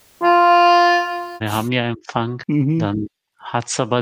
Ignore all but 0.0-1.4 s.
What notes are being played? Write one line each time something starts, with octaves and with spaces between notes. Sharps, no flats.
F4